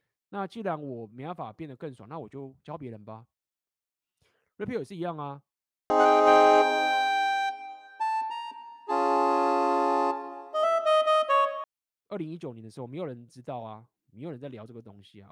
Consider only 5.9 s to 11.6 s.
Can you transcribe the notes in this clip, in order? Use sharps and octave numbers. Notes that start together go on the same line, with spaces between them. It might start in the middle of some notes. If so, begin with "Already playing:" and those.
Already playing: C4 D#4 G#4
F#5
G5
G5
A5
A#5
C#4 F4 G#4 A5
D#5
E5
D#5
D#5
C#5